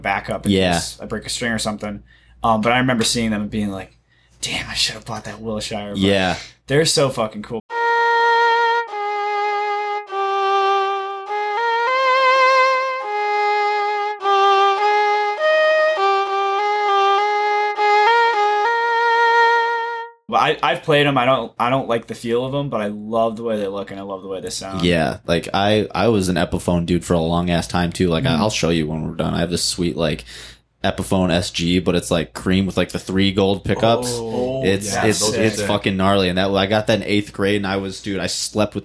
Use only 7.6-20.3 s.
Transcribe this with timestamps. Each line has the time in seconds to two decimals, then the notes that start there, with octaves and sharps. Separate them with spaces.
7.73 A#4
8.91 G#4
10.10 G4
11.28 G#4
11.57 A#4
11.86 C5
13.05 G#4
14.22 G4
14.81 G#4
15.41 D#5
15.99 G4
16.29 G4
16.58 G#4
16.88 G4
17.18 G#4
17.77 G#4
18.07 A#4
18.36 G#4
18.64 A#4